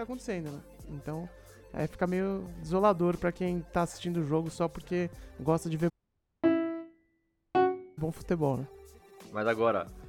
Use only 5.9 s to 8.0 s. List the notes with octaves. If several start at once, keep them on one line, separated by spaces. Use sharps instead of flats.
E4
F#4